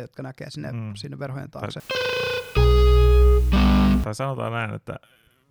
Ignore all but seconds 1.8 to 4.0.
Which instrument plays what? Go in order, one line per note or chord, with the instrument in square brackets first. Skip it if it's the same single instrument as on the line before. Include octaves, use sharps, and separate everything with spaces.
[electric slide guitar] B4 C5
[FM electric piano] B1 [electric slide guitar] G#4
[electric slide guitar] G3 B3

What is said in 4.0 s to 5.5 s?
Tai sanotaan näin, että,